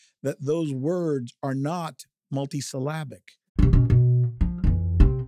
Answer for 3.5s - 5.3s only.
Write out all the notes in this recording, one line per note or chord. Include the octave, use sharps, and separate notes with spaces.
C3 D#3
B2 C#4
B2
F3
F2 E3
C3 C4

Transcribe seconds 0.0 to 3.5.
that those words are not multisyllabic.